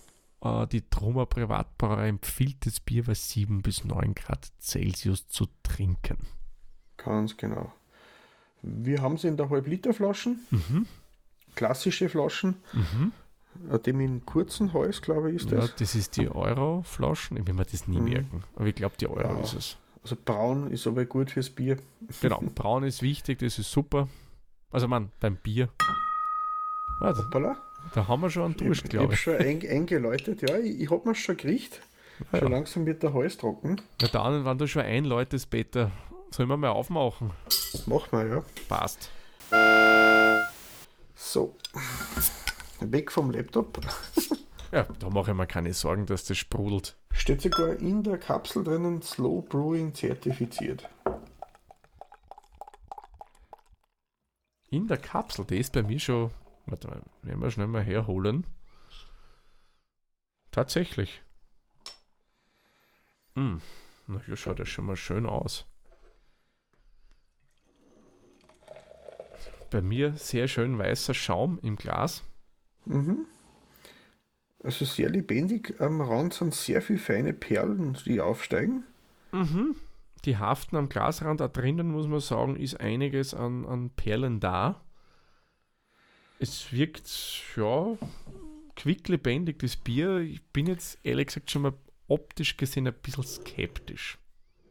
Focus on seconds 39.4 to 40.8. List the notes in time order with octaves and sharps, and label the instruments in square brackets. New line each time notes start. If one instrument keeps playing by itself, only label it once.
[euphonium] A2 [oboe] F5